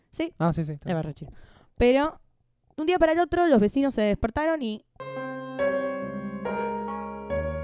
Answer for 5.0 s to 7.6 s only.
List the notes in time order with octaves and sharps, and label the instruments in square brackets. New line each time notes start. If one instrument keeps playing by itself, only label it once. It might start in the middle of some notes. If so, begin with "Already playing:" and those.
Already playing: [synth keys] C#3 [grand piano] C5
[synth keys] C4
[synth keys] G3 [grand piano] C#5
[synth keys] C#2
[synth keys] G#3 [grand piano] A#4
[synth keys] C#4
[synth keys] D#2 [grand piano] C#5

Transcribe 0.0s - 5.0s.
Sí, Ah, sí, sí. el barrio chino. Pero de un día para el otro los vecinos se despertaron y